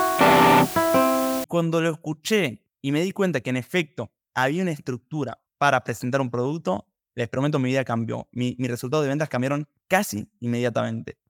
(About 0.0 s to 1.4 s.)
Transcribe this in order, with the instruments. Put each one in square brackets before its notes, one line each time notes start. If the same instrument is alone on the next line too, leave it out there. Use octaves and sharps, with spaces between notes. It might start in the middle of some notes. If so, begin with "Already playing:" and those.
Already playing: [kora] E4 F#4
[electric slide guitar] E2 C3 G3 D4
[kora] E4
C4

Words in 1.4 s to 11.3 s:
cuando lo escuché y me di cuenta que en efecto había una estructura para presentar un producto, les prometo, mi vida cambió. Mi, mis resultados de ventas cambiaron casi inmediatamente.